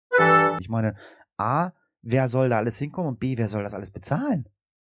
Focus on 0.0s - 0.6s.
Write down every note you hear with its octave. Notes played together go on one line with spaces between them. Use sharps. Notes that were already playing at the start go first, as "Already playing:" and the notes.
B4
G2 E3 A4